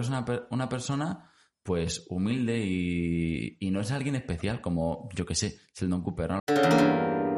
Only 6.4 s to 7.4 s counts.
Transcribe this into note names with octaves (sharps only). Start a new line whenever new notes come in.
D3
C#3
E2
A#3
G2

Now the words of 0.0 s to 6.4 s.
que es una, una persona pues humilde y, y no es alguien especial como, yo que sé, Sheldon Cooper, ¿no?